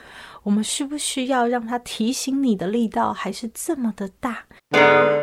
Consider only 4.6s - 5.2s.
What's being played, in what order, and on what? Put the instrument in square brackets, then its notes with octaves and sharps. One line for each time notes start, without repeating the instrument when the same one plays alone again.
[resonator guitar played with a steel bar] G#2 G#3 B3 [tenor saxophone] D3